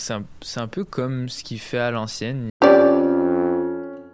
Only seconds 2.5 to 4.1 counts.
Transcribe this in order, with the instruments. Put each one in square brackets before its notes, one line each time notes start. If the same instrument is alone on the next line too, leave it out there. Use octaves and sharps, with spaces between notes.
[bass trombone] F2 [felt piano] C#4 [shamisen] G4 D5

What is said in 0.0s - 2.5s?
c'est un, c'est un peu comme ce qu'il fait à l'ancienne.